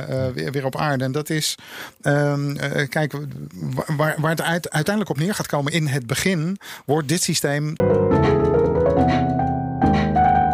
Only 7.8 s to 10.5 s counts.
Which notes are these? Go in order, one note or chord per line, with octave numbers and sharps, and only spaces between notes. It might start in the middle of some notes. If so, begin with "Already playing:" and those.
Already playing: G#1 G2 D#3 F#3 B4 C5
A#4
E1 D2 C#3 E3 A4
G#4
A4
A#4
A#4
B4
C#5
E2 C3 E3 F#5
G5
D#2 D#3 G#3 G5
F#5
G5
G5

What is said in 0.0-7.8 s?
weer, weer op aarde. En dat is, ehm, eh, kijk, waar, waar het uit- uiteindelijk op neer gaat komen in het begin, wordt dit systeem